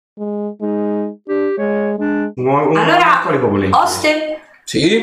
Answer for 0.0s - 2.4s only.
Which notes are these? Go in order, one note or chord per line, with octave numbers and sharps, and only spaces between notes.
G#3
G#3 D#4
D4 G4
G#3 C#5
G#3 D4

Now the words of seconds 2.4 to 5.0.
Un, un Allora. Oste, Sì?